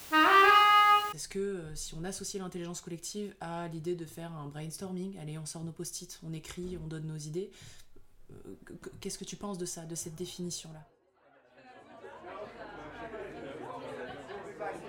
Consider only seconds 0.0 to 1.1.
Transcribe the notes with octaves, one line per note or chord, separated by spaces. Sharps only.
D#4
G4
G#4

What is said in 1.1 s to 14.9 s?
Est-ce que si on associe l'intelligence collective à l'idée de faire un brainstorming, allez, on sort nos post-it, on écrit, on donne nos idées, qu'est-ce que tu penses de ça, de cette définition-là